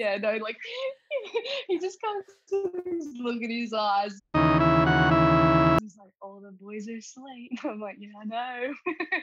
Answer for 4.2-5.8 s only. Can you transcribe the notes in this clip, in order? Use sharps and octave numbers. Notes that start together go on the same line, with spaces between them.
D#2 C#3 E3 D#4 D#5
E4 E5
F#4 F#5
E4 E5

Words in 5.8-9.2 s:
He's like, "Oh, the boys are asleep." I'm like, "Yeah, I know."